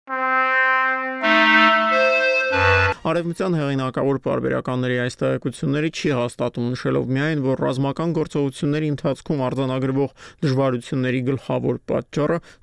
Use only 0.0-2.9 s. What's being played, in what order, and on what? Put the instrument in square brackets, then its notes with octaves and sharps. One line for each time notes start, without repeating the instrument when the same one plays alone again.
[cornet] C4
[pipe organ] A3 D#4 [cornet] E5
[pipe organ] C5
F#2 B4 A5